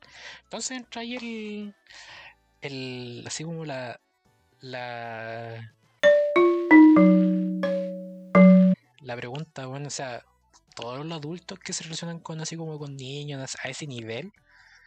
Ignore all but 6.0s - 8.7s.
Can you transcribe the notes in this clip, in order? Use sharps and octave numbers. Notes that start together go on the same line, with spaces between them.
D5
F4
D#4
F#3
C#5
F#3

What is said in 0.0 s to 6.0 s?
Entonces entra ahí el, el así como la la